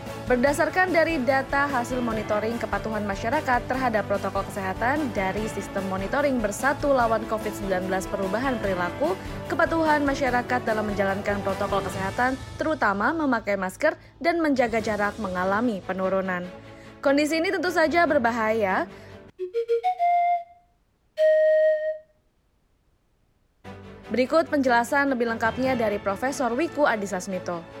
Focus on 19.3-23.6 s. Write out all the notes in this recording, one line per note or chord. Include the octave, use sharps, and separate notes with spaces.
F#4
A#4
A#4
F#5
F5
D#5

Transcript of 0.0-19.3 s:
Berdasarkan dari data hasil monitoring kepatuhan masyarakat terhadap protokol kesehatan dari Sistem Monitoring Bersatu Lawan COVID-19 Perubahan Perilaku, kepatuhan masyarakat dalam menjalankan protokol kesehatan, terutama memakai masker dan menjaga jarak mengalami penurunan. Kondisi ini tentu saja berbahaya.